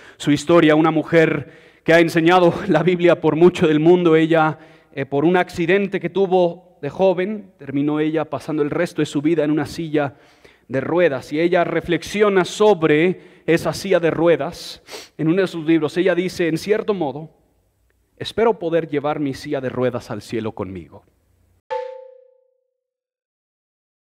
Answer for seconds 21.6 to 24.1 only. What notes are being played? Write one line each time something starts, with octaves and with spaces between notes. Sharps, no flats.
B4 C5 A5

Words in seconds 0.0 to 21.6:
su historia, una mujer que ha enseñado la Biblia por mucho del mundo, ella eh, por un accidente que tuvo de joven, terminó ella pasando el resto de su vida en una silla de ruedas y ella reflexiona sobre esa silla de ruedas en uno de sus libros. Ella dice, en cierto modo, espero poder llevar mi silla de ruedas al cielo conmigo.